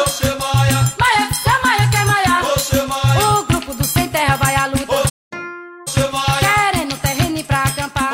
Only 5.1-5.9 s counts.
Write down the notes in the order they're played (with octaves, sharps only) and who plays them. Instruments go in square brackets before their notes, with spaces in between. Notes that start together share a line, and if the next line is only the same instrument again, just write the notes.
[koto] F4